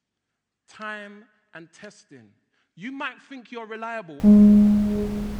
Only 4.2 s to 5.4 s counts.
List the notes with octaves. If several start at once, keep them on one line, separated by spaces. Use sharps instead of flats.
G#3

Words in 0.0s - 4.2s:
Time and testing. You might think you're reliable.